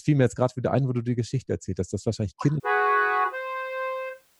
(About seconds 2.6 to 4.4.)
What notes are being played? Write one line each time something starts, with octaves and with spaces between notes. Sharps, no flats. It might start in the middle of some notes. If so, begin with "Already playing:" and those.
F#4 G#4 B4
C5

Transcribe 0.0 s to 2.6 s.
fiel mir jetzt gerade wieder ein, wo du die Geschichte erzählt hast, dass wahrscheinlich Kinder